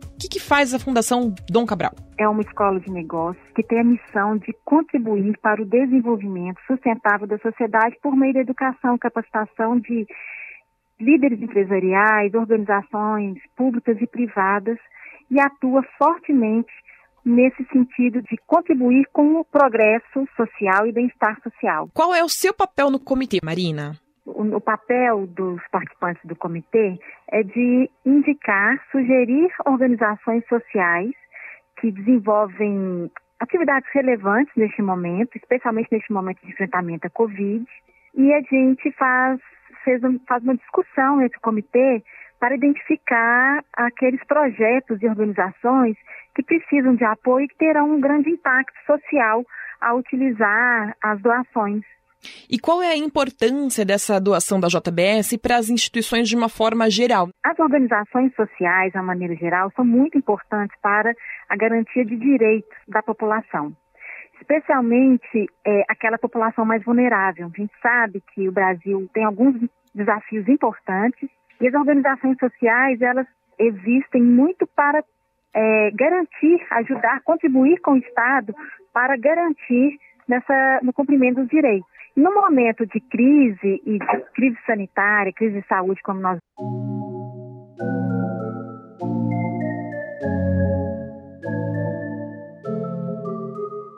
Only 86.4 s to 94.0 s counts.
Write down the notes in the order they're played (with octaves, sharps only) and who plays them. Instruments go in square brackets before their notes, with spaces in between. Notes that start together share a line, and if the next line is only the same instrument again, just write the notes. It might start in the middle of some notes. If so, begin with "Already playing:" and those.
[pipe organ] B2 G#3 C#4
A#2 F#3 A3 C4 B4
A#4
A4
A#2 F3 A#3 D4
F5
D#5
D5
F#2 C#3 F#3 A3 C#4 C#5
A2 E3 A3 D4 C#5
D5
C#3 F3 A3 A4
G4
G#4